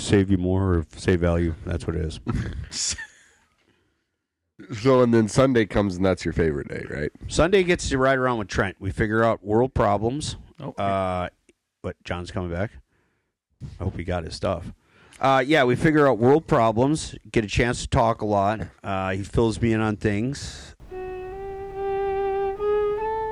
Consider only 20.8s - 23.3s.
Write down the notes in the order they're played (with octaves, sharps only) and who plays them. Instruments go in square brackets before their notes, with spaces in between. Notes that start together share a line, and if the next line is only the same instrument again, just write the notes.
[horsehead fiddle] F#4
G4
G4
G#4
A4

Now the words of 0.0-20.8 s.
Save You More or Save Value. That's what it is. So and then Sunday comes and that's your favorite day, right? Sunday gets to ride around with Trent. We figure out world problems. Oh, Uh, but John's coming back. I hope he got his stuff. Uh, yeah, we figure out world problems. Get a chance to talk a lot. Uh, he fills me in on things.